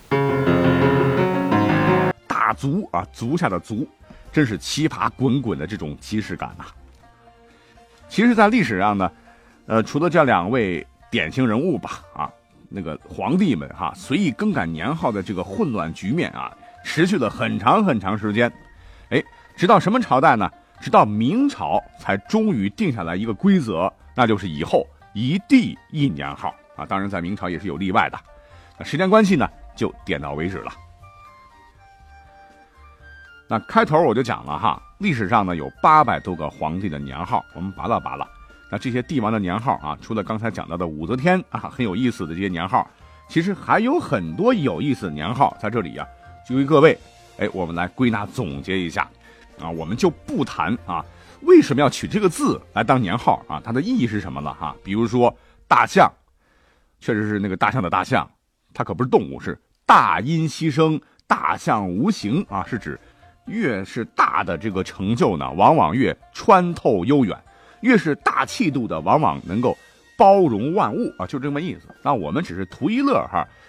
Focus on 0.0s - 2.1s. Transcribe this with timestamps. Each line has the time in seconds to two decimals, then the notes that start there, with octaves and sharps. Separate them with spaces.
0.11 C#3
0.29 F1
0.47 F2
0.64 F1
0.81 C#3
1.00 F1
1.17 F#3
1.34 C#4
1.52 G#2
1.69 G#1
1.87 F#3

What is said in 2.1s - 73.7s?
大足啊，足下的足，真是奇葩滚滚的这种即视感呐。其实，在历史上呢，呃，除了这两位典型人物吧，啊，那个皇帝们哈，随意更改年号的这个混乱局面啊。持续了很长很长时间，哎，直到什么朝代呢？直到明朝才终于定下来一个规则，那就是以后一帝一年号啊。当然，在明朝也是有例外的。那时间关系呢，就点到为止了。那开头我就讲了哈，历史上呢有八百多个皇帝的年号，我们扒拉扒拉。那这些帝王的年号啊，除了刚才讲到的武则天啊很有意思的这些年号，其实还有很多有意思的年号在这里呀。就为各位，哎，我们来归纳总结一下，啊，我们就不谈啊，为什么要取这个字来当年号啊？它的意义是什么了哈？比如说大象，确实是那个大象的大象，它可不是动物，是大音希声，大象无形啊，是指越是大的这个成就呢，往往越穿透悠远，越是大气度的，往往能够包容万物啊，就这么意思。那我们只是图一乐哈。